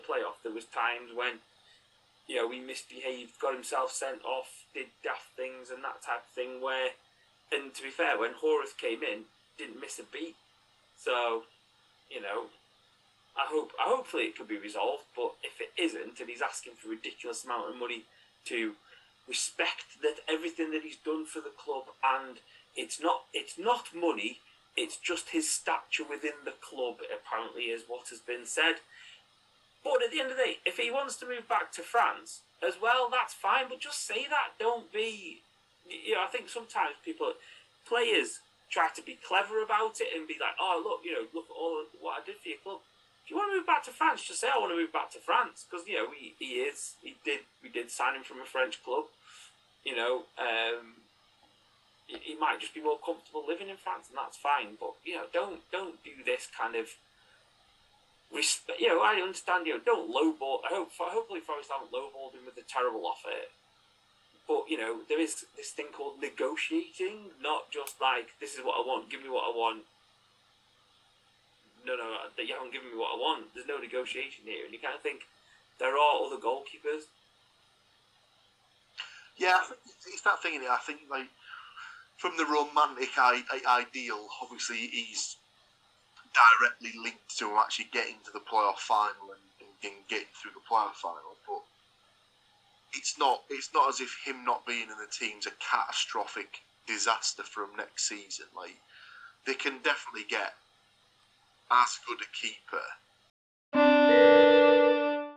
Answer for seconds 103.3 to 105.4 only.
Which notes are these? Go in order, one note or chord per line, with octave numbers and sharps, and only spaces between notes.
C4 D4
A#4 B4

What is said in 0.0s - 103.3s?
playoff, there was times when, you know, he misbehaved, got himself sent off, did daft things and that type of thing where and to be fair, when Horvath came in, didn't miss a beat. So, you know, I hope hopefully it could be resolved. But if it isn't, and he's asking for a ridiculous amount of money to respect that everything that he's done for the club, and it's not it's not money, it's just his stature within the club. Apparently, is what has been said. But at the end of the day, if he wants to move back to France as well, that's fine. But just say that. Don't be. You know, I think sometimes people, players, try to be clever about it and be like, "Oh, look, you know, look at all what I did for your club." If you want to move back to France, just say I want to move back to France because you know he, he is. He did. We did sign him from a French club. You know, um, he, might just be more comfortable living in France, and that's fine. But you know, don't don't do this kind of respect. You know, I understand. You know, don't lowball. I hope hopefully Forest haven't lowballed him with a terrible offer. But you know, there is this thing called negotiating, not just like this is what I want. Give me what I want. No, no, you haven't given me what I want. There's no negotiation here, and you kind of think there are other goalkeepers. Yeah, it's that thing. I think like from the romantic ideal, obviously he's directly linked to him actually getting to the playoff final and, and getting through the playoff final. But it's not. It's not as if him not being in the team's a catastrophic disaster for him next season. Like they can definitely get as good a keeper